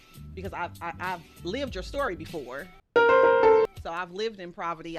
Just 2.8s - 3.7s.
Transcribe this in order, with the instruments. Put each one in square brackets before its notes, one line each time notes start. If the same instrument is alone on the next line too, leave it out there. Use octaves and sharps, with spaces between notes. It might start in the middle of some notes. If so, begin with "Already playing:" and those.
[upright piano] A#4
C5
A#4
A4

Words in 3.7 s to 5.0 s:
So I've lived in poverty.